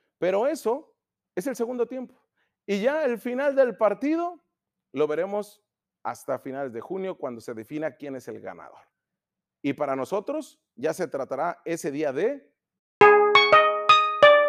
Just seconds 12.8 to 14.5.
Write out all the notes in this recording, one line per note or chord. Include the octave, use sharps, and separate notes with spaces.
G#4
C#6
D#5
D#6
D5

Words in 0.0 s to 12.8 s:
Pero eso es el segundo tiempo. Y ya el final del partido lo veremos hasta finales de junio cuando se defina quién es el ganador. Y para nosotros ya se tratará ese día de,